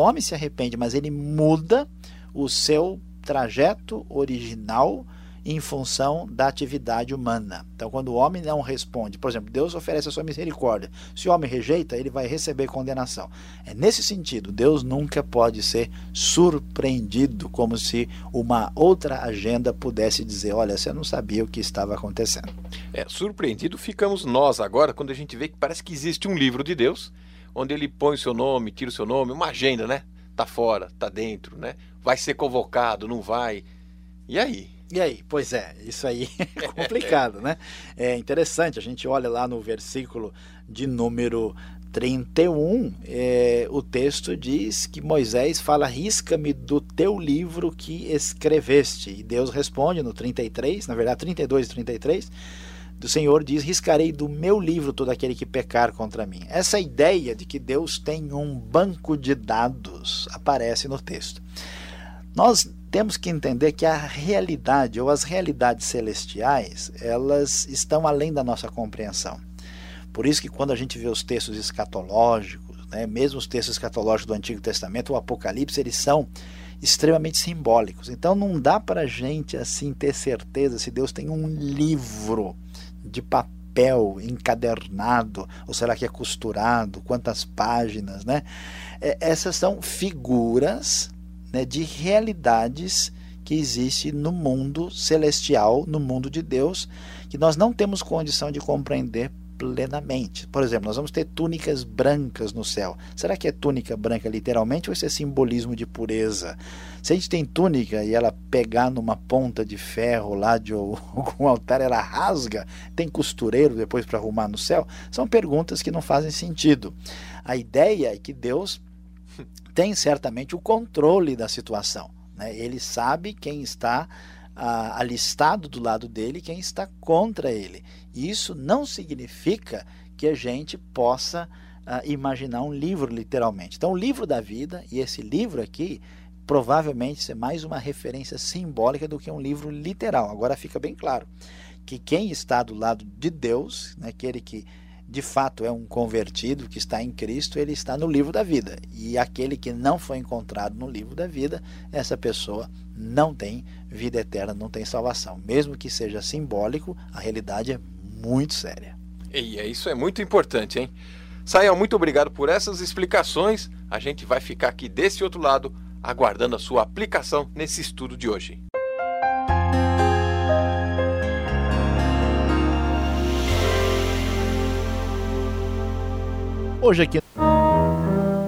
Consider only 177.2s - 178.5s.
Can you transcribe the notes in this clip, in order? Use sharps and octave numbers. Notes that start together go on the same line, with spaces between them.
D2 D#4
E2
G3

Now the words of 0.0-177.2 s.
homem se arrepende, mas ele muda o seu trajeto original em função da atividade humana. Então, quando o homem não responde, por exemplo, Deus oferece a sua misericórdia. Se o homem rejeita, ele vai receber condenação. É nesse sentido, Deus nunca pode ser surpreendido como se uma outra agenda pudesse dizer: olha, você não sabia o que estava acontecendo. É, surpreendido ficamos nós agora quando a gente vê que parece que existe um livro de Deus onde ele põe o seu nome, tira o seu nome, uma agenda, né? Tá fora, tá dentro, né? Vai ser convocado, não vai. E aí? E aí? Pois é, isso aí é complicado, né? É interessante, a gente olha lá no versículo de número 31, é, o texto diz que Moisés fala: risca-me do teu livro que escreveste. E Deus responde no 33, na verdade 32 e 33, do Senhor diz: riscarei do meu livro todo aquele que pecar contra mim. Essa ideia de que Deus tem um banco de dados aparece no texto. Nós temos que entender que a realidade ou as realidades celestiais, elas estão além da nossa compreensão. Por isso que quando a gente vê os textos escatológicos, né, mesmo os textos escatológicos do Antigo Testamento, o Apocalipse, eles são extremamente simbólicos. Então não dá para a gente assim ter certeza se Deus tem um livro de papel encadernado, ou será que é costurado, quantas páginas, né? É, essas são figuras né, de realidades que existe no mundo celestial, no mundo de Deus, que nós não temos condição de compreender plenamente. Por exemplo, nós vamos ter túnicas brancas no céu. Será que é túnica branca literalmente ou isso é simbolismo de pureza? Se a gente tem túnica e ela pegar numa ponta de ferro lá de algum altar, ela rasga, tem costureiro depois para arrumar no céu? São perguntas que não fazem sentido. A ideia é que Deus tem certamente o controle da situação. Né? Ele sabe quem está ah, alistado do lado dele, quem está contra ele. Isso não significa que a gente possa ah, imaginar um livro literalmente. Então, o livro da vida, e esse livro aqui, provavelmente é mais uma referência simbólica do que um livro literal. Agora fica bem claro que quem está do lado de Deus, né, aquele que de fato é um convertido que está em Cristo, ele está no livro da vida. E aquele que não foi encontrado no livro da vida, essa pessoa não tem vida eterna, não tem salvação. Mesmo que seja simbólico, a realidade é muito séria. E é isso é muito importante, hein? Sael, muito obrigado por essas explicações. A gente vai ficar aqui desse outro lado, aguardando a sua aplicação nesse estudo de hoje. Hoje aqui